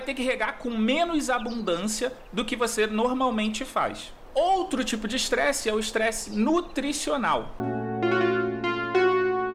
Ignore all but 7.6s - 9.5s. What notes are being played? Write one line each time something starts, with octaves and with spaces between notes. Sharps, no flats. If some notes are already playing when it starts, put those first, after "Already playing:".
Already playing: A#2 A3 C#4 F#4
F4
F#4
F4
F4
F#4